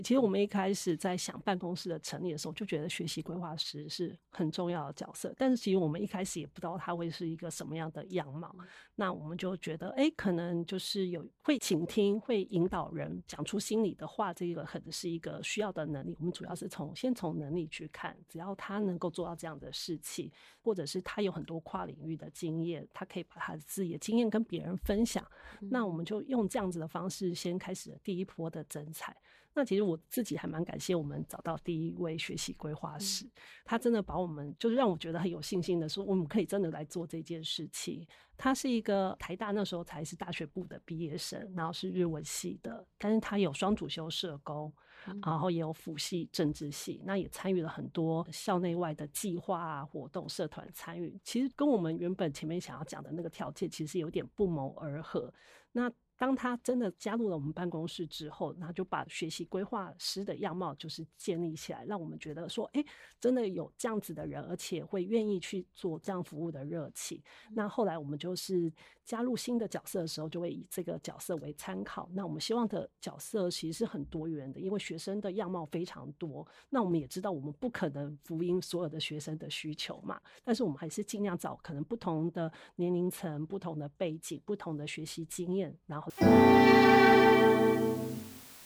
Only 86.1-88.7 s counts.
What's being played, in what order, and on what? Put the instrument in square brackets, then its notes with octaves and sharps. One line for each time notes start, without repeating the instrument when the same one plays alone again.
[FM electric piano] G2 E4 [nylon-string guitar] C3 B3 C#4 [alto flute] A3 [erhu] G4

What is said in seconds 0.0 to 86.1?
其实我们一开开始在想办公室的成立的时候，就觉得学习规划师是很重要的角色。但是其实我们一开始也不知道他会是一个什么样的样貌。那我们就觉得，哎、欸，可能就是有会倾听、会引导人讲出心里的话，这个可能是一个需要的能力。我们主要是从先从能力去看，只要他能够做到这样的事情，或者是他有很多跨领域的经验，他可以把他自己的经验跟别人分享。嗯、那我们就用这样子的方式，先开始了第一波的征才。那其实我自己还蛮感谢我们找到第一位学习规划师，嗯、他真的把我们就是让我觉得很有信心的说，我们可以真的来做这件事情。他是一个台大那时候才是大学部的毕业生，然后是日文系的，但是他有双主修社工，嗯、然后也有辅系政治系，那也参与了很多校内外的计划啊活动、社团参与。其实跟我们原本前面想要讲的那个条件，其实有点不谋而合。那当他真的加入了我们办公室之后，那就把学习规划师的样貌就是建立起来，让我们觉得说，哎，真的有这样子的人，而且会愿意去做这样服务的热情。那后来我们就是加入新的角色的时候，就会以这个角色为参考。那我们希望的角色其实是很多元的，因为学生的样貌非常多。那我们也知道，我们不可能福音所有的学生的需求嘛，但是我们还是尽量找可能不同的年龄层、不同的背景、不同的学习经验，然后。